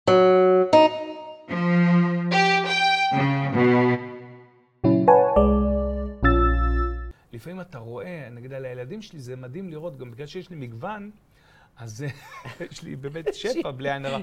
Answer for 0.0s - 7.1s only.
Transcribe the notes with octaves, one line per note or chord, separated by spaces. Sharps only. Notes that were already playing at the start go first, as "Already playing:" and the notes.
F#3
D#4
F3
G4
G5
C#3
B2
A#2 C#3 F#3 C#4 E4
B4 C#5 F#5 G#5 A5
C2 G#3 D5
A#1 C#4 F4 E6 A6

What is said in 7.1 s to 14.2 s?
לפעמים אתה רואה, נגיד על הילדים שלי, זה מדהים לראות, גם בגלל שיש לי מגוון, אז יש לי באמת שפע, בלי עין הרע.